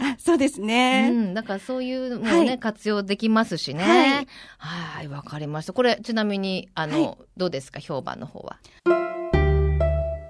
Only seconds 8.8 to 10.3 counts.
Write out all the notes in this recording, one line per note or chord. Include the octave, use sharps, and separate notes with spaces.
F4 E5
D2 G4
E5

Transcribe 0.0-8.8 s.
はい、そうですね。うん。だからそういうのもね、はい、活用できますしね。はい。はい、わかりました。これ、ちなみに、あの、どうですか、評判の方は？